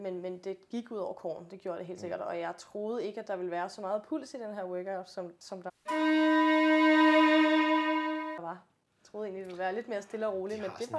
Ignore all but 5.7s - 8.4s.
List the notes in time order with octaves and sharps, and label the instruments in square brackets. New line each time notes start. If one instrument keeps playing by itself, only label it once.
[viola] D#4 [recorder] B5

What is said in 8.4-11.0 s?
var. Jeg troede egentlig, det ville være lidt mere stille og roligt, De men det var